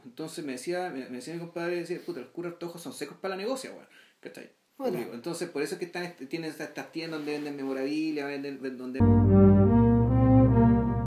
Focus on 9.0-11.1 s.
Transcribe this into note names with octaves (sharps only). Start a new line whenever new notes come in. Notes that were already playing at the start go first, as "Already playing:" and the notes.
Already playing: A1 G2 A#3
G3
C2 A#2 A#3
C4
A#3